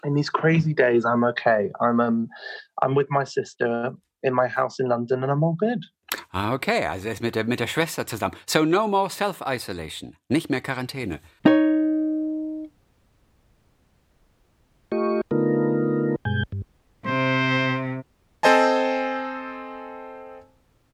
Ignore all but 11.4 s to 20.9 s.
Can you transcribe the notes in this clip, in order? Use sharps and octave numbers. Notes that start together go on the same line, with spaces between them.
D#4 C#5
A3 F4 G4 D#5 C#6
D3 A3 B3 D#4 F4 A#4
G2 B2 G#3 G#5 G6
G2
C3 C5
C4 A4 C5 D#5 G#5 A5